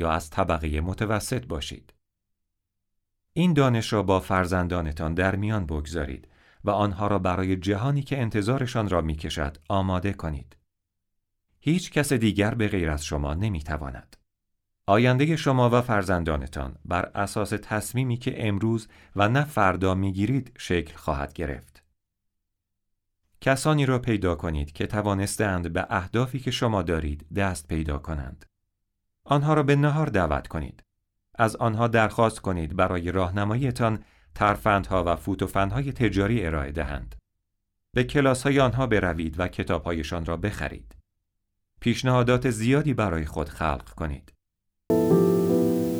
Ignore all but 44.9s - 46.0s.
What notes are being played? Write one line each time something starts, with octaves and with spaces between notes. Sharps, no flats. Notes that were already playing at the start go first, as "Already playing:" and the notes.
Already playing: F3 B3 E4 A4 E5
F3 G4
B3 E4